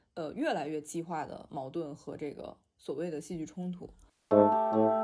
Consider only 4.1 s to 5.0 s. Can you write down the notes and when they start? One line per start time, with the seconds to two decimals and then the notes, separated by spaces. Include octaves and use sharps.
4.31 G#2 A3
4.52 G4
4.73 A2 A3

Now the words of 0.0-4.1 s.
呃越来越激化的矛盾和这个所谓的戏剧冲突，